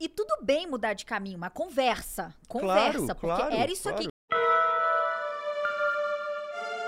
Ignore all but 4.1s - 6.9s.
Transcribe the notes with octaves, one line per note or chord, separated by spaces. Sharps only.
A#4 B4 E5
D5
F6
A4 F5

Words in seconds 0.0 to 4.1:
E tudo bem mudar de caminho, mas conversa. Conversa. porque claro, era isso aqui claro.